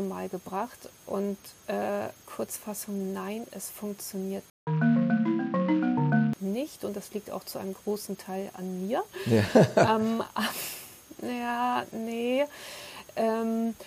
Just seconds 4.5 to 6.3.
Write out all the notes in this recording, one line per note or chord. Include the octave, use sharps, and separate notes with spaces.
D#3
A#3
F#3
A3
E4
C4
F#3
D#4
B3
D3
A3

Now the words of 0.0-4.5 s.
Mal gebracht. Und äh, Kurzfassung, nein, es funktioniert